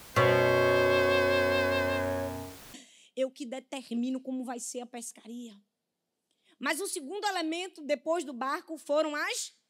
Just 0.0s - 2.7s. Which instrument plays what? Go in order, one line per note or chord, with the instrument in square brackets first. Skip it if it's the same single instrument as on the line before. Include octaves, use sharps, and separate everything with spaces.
[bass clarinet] F#2 [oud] B2 [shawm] C5 [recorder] C#5